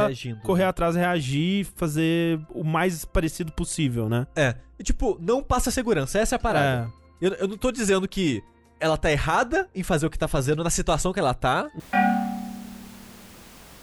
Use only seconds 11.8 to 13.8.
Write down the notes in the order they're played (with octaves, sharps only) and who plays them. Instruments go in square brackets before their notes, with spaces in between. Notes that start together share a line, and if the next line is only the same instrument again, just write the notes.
[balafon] G3 A#3 C4 F#5 G5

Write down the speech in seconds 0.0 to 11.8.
reagindo. correr atrás, reagir, fazer o mais parecido possível, né? É. E, tipo, não passa segurança. Essa é a parada. Eu, eu não tô dizendo que ela tá errada em fazer o que tá fazendo na situação que ela tá, É.